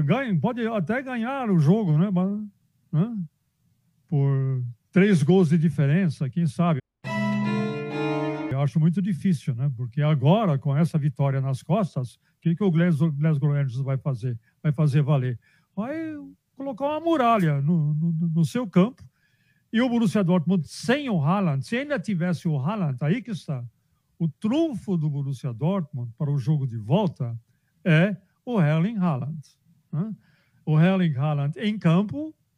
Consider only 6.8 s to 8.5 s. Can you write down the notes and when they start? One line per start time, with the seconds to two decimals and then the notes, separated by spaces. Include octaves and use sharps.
7.04 C3 G#3 E5 B5
7.44 D3 F4
7.91 D3 D4 D#4 F4 G#5